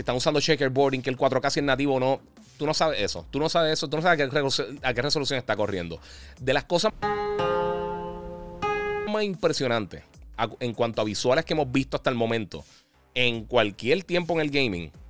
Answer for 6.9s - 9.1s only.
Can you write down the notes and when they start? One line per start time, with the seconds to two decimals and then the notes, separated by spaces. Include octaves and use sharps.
7.02 G#3
7.39 F3
8.62 G#4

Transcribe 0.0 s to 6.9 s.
están usando checkerboarding, que el 4K si es nativo o no, tú no sabes eso. Tú no sabes eso, tú no sabes a qué, resolución está corriendo. De las cosas